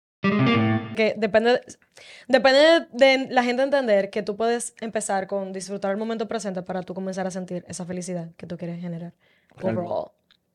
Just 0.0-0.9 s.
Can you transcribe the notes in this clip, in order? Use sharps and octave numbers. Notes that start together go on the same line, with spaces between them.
G3
G#3
C3
A#3
A2